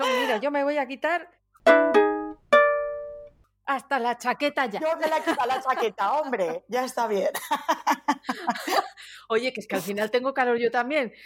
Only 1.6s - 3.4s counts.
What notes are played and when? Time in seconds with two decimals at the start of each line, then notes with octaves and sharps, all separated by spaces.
1.66 D4 E4 B4 E5
1.94 D#4 G#4
2.53 A#4 D5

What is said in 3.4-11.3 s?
hasta la chaqueta ya. Yo me la quito la chaqueta, hombre, ya está bien. Oye, que es que al final tengo calor yo también.